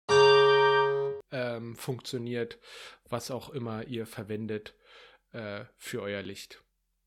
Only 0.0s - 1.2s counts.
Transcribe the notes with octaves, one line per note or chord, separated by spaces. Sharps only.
C#3 A#5 D6 G6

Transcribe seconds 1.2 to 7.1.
ähm, funktioniert, was auch immer ihr verwendet äh, für euer Licht.